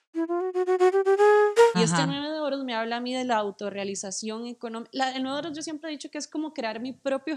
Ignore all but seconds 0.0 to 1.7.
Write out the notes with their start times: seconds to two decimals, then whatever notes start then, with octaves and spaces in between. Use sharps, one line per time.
0.15 E4
0.28 F4
0.41 F#4
0.54 F#4
0.66 F#4
0.79 F#4
0.92 G4
1.05 G4
1.18 G#4
1.57 A#4